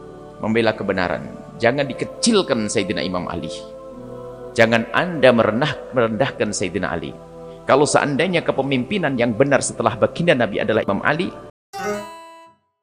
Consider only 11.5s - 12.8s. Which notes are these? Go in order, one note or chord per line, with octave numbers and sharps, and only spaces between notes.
G4
F#3
G#3
D#4
E4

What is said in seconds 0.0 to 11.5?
membela kebenaran Jangan dikecilkan Sayyidina Imam Ali. Jangan anda merendah, merendahkan Sayyidina Ali. Kalau seandainya kepemimpinan yang benar setelah baginda Nabi adalah Imam Ali,